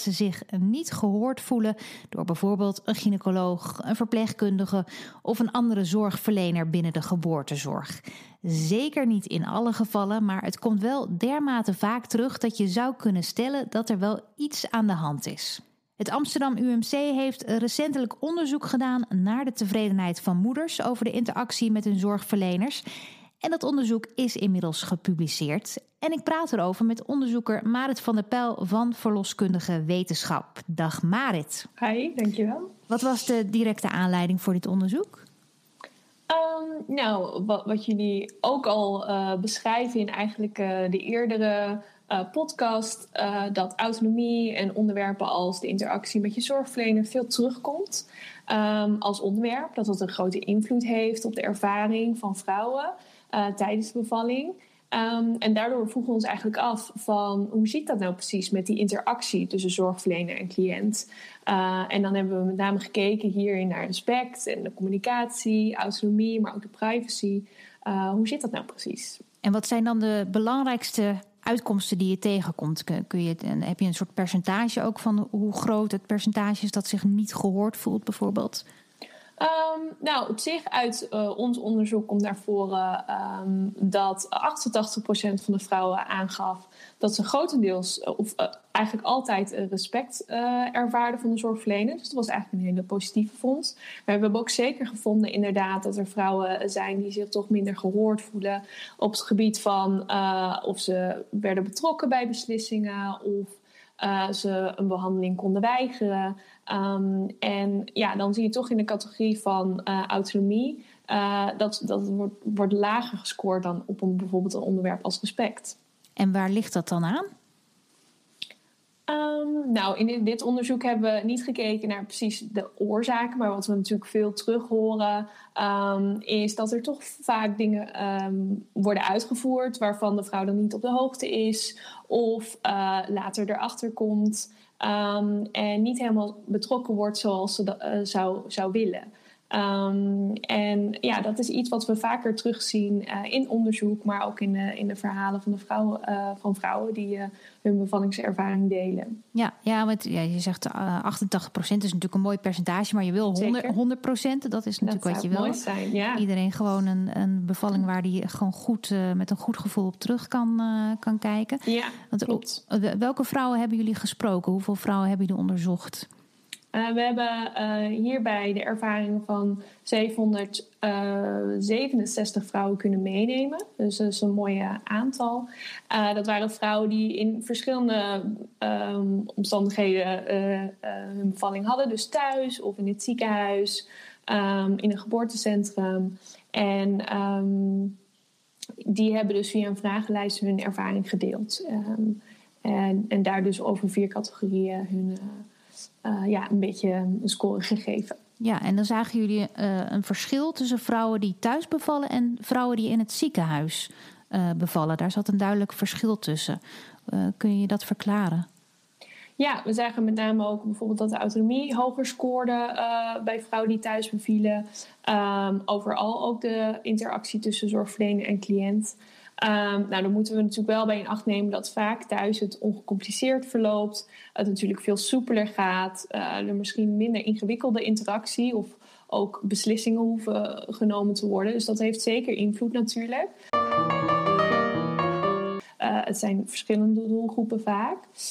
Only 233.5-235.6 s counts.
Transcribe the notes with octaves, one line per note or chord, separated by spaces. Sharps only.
A#3 D5
D5
E3
C#5
E3
D5
G3 D5
D#5
A#3 D5
E3
F4 C#5
G3 D5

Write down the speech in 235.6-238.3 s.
Uh, het zijn verschillende doelgroepen vaak.